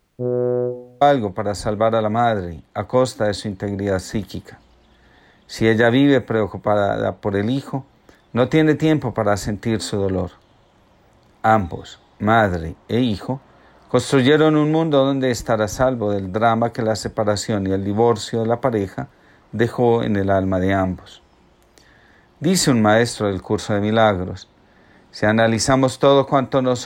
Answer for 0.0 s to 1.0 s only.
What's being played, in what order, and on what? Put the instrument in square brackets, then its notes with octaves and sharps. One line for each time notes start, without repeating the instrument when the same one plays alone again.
[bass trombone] B2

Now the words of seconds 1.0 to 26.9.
algo para salvar a la madre a costa de su integridad psíquica. Si ella vive preocupada por el hijo, no tiene tiempo para sentir su dolor. Ambos, madre e hijo, construyeron un mundo donde estar a salvo del drama que la separación y el divorcio de la pareja dejó en el alma de ambos. Dice un maestro del curso de milagros, si analizamos todo cuanto nos